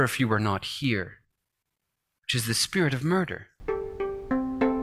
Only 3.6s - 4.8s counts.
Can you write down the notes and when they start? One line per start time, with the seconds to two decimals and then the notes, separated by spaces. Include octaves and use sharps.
3.68 G4 A4
4.00 G4
4.31 C4
4.61 C4 A4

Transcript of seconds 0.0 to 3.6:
if you were not here, which is the spirit of murder.